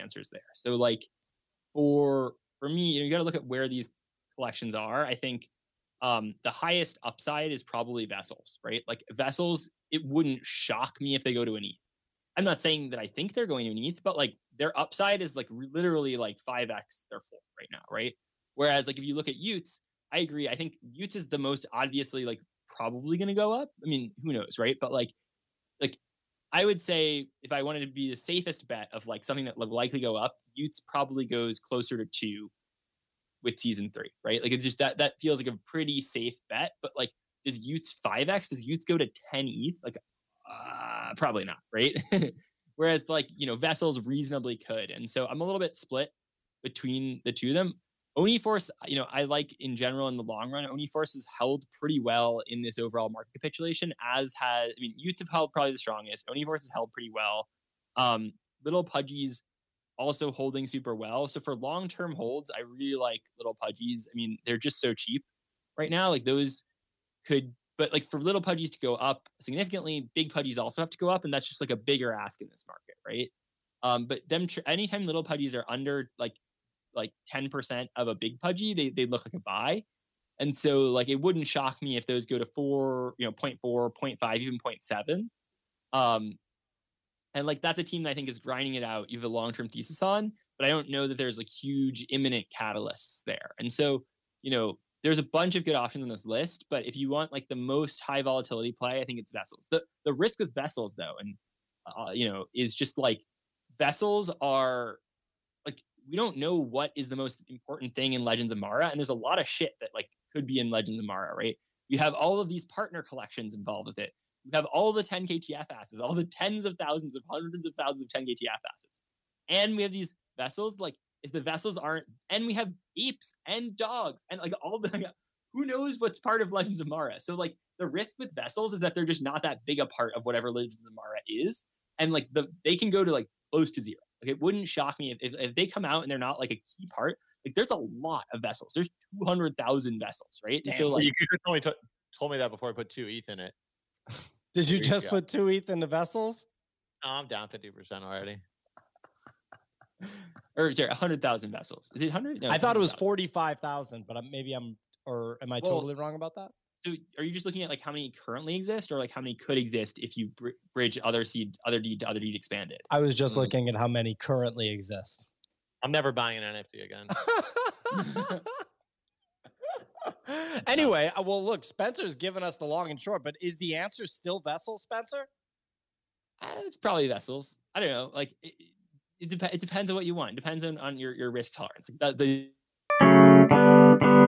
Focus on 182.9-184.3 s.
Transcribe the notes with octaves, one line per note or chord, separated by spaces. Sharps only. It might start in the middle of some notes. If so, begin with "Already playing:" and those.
Already playing: D5
C#3 F#3 A3 C#4
D3 G3 B3
D3 G3 B3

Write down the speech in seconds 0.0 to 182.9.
answers there. So like for for me, you, know, you got to look at where these collections are. I think um, the highest upside is probably vessels, right? Like vessels, it wouldn't shock me if they go to an ETH. I'm not saying that I think they're going to an ETH, but like their upside is like literally like 5x their floor right now, right? Whereas like if you look at y00ts, I agree. I think y00ts is the most obviously like probably going to go up. I mean, who knows, right? But like like I would say if I wanted to be the safest bet of like something that would likely go up, y00ts probably goes closer to two with season three, right? Like it's just that that feels like a pretty safe bet. But like, does y00ts five x? Does y00ts go to ten ETH? Like, uh, probably not, right? Whereas like you know vessels reasonably could, and so I'm a little bit split between the two of them. Oni Force, you know, I like in general in the long run. Oni Force has held pretty well in this overall market capitulation, as has, I mean, y00ts have held probably the strongest. Oni Force has held pretty well. Um, Little Pudgies also holding super well. So for long term holds, I really like Little Pudgies. I mean, they're just so cheap right now. Like those could, but like for Little Pudgies to go up significantly, Big Pudgies also have to go up. And that's just like a bigger ask in this market, right? Um, but them, tr- anytime Little Pudgies are under like like 10% of a big pudgy, they, they look like a buy. And so like it wouldn't shock me if those go to four, you know, 0. 0.4, 0.5, even 0.7. Um, and like that's a team that I think is grinding it out. You have a long-term thesis on, but I don't know that there's like huge imminent catalysts there. And so, you know, there's a bunch of good options on this list, but if you want like the most high volatility play, I think it's vessels. The the risk with vessels though, and uh, you know, is just like vessels are like we don't know what is the most important thing in Legends of Mara, and there's a lot of shit that like could be in Legends of Mara, right? You have all of these partner collections involved with it. You have all the 10 KTF assets, all the tens of thousands of hundreds of thousands of 10 KTF assets. And we have these vessels, like if the vessels aren't, and we have apes and dogs and like all the, who knows what's part of Legends of Mara. So like the risk with vessels is that they're just not that big a part of whatever Legends of Mara is. And like the, they can go to like close to zero. Like it wouldn't shock me if, if, if they come out and they're not like a key part. Like there's a lot of vessels. There's 200,000 vessels, right? Damn, so like you could have only t- told me that before I put two ETH in it. Did you There you just go. put two ETH in the vessels? Oh, I'm down 50% already. Or sorry, 100,000 vessels. Is it 100? No, I it's thought it was 100,000. 45,000, but maybe I'm, or am I Well- totally wrong about that? So are you just looking at like how many currently exist or like how many could exist if you br- bridge other seed, other deed to other deed expanded? I was just Mm. looking at how many currently exist. I'm never buying an NFT again. anyway, uh, well, look, Spencer's given us the long and short, but is the answer still Vessel, Spencer? Uh, it's probably vessels. I don't know. Like it, it, it, dep- it depends on what you want. It depends on, on your, your risk tolerance. Like the,